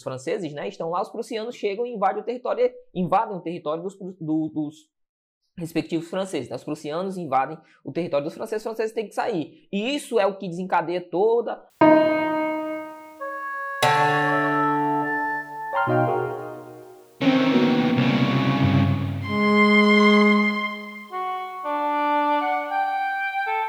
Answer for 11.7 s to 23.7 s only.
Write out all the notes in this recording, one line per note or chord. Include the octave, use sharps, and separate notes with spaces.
D#4
C#5
D3
E5
A5
C#5 G5 A#5 C6 F6
B2 D#4 F#4 D#5 F5 G5
F#4 G#4 A#4
D#3 E3 C4 C#4
A#3 B3 F#4
C2 C#3
G2
G#3 C6
F#4
D4
F#5
G5
A4